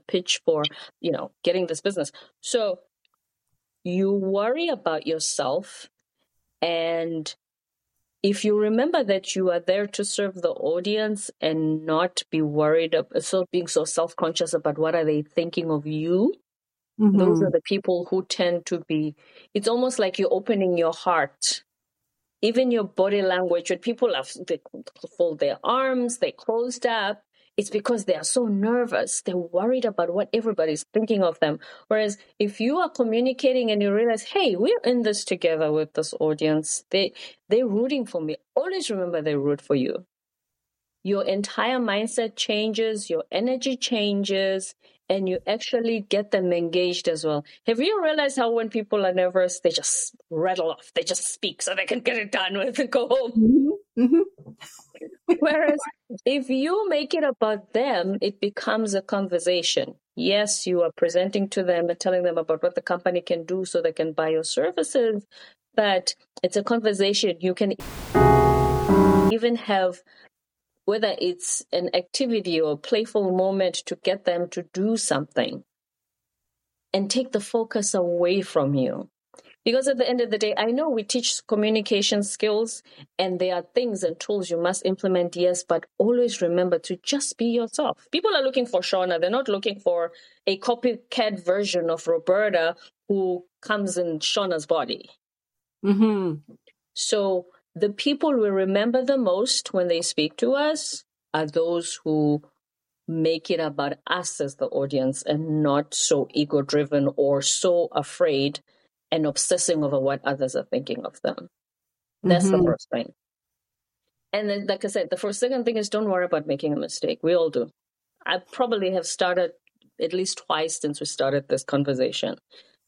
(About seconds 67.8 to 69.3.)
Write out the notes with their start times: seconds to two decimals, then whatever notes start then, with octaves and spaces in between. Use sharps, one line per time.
68.14 C#2 C3 E3 A3 F#4 G#4
68.88 F#2 D#3 G3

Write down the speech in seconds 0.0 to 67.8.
pitch for, you know, getting this business. So you worry about yourself and if you remember that you are there to serve the audience and not be worried about so being so self-conscious about what are they thinking of you mm-hmm. those are the people who tend to be it's almost like you're opening your heart even your body language when people have they fold their arms they closed up it's because they are so nervous. They're worried about what everybody's thinking of them. Whereas if you are communicating and you realize, hey, we're in this together with this audience, they they're rooting for me. Always remember they root for you. Your entire mindset changes, your energy changes, and you actually get them engaged as well. Have you realized how when people are nervous, they just rattle off, they just speak so they can get it done with and go home? Mm-hmm. Whereas if you make it about them, it becomes a conversation. Yes, you are presenting to them and telling them about what the company can do so they can buy your services, but it's a conversation. You can